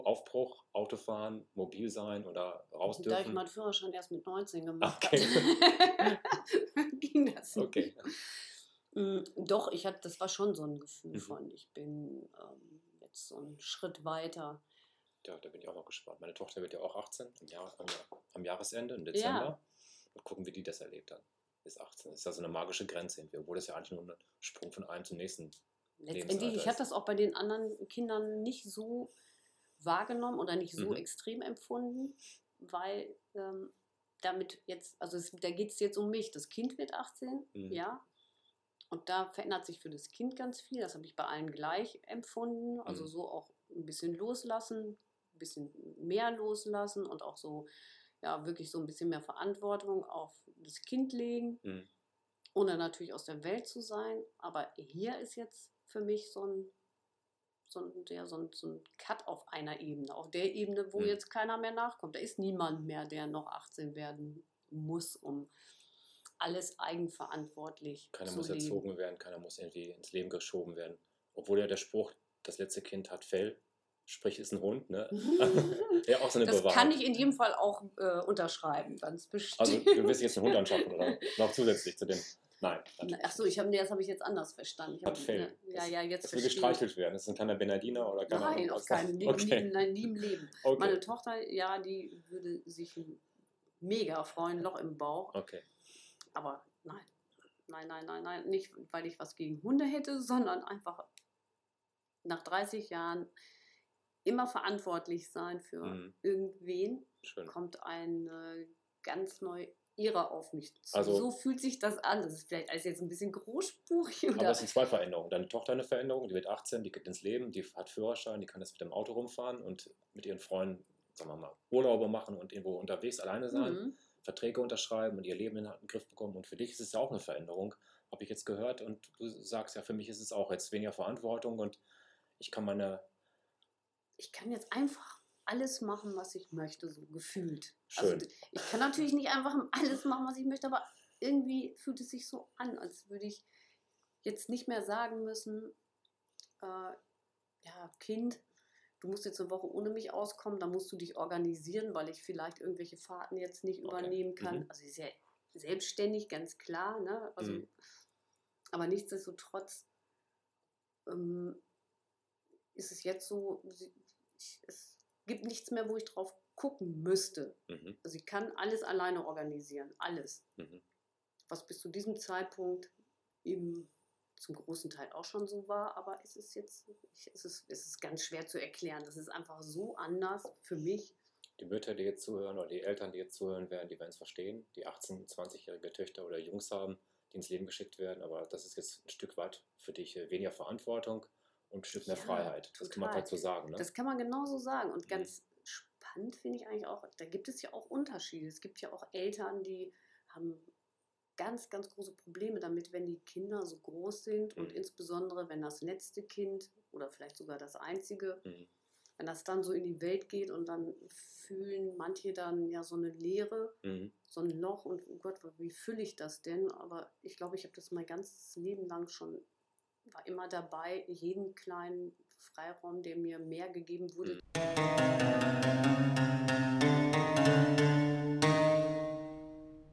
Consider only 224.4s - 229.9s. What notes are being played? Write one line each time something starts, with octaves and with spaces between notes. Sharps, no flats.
E3
D#3
C3
B2
C3
C3
C#3
C3
C3
D3
D#3
C#3
D3
D3
D#3